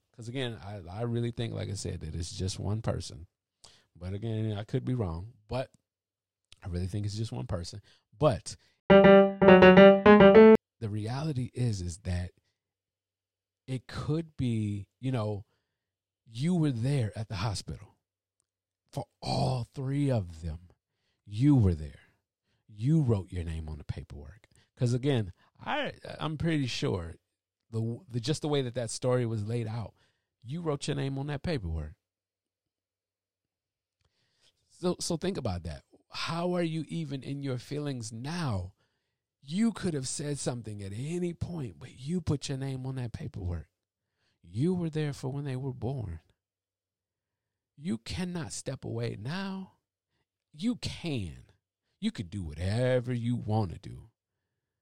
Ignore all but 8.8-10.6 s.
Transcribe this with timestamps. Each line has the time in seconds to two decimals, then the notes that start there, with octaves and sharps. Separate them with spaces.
8.90 G3
9.04 G3
9.42 G3
9.48 F#3
9.62 F#3
9.77 G3
10.06 G#3
10.20 G3
10.35 A3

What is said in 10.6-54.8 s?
the reality is, is that it could be, you know, you were there at the hospital for all three of them. You were there. You wrote your name on the paperwork. Because again, I I'm pretty sure the, the just the way that that story was laid out, you wrote your name on that paperwork. So so think about that. How are you even in your feelings now? You could have said something at any point, but you put your name on that paperwork. You were there for when they were born. You cannot step away now. You can. You could do whatever you want to do.